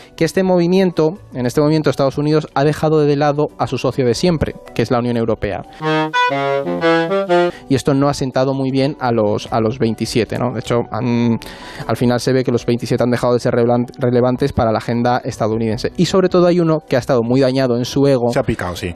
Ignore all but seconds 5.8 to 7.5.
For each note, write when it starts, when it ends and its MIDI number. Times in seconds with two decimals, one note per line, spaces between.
5.81 6.03 51
6.14 6.25 71
6.31 6.58 49
6.65 6.75 41
6.80 7.03 52
7.09 7.22 55
7.29 7.46 53